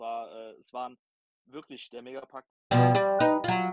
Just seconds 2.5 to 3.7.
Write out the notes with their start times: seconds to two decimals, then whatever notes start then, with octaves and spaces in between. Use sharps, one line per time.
2.71 B2 F3 G3
2.95 G3
3.20 D#4 B4
3.44 F#3 F4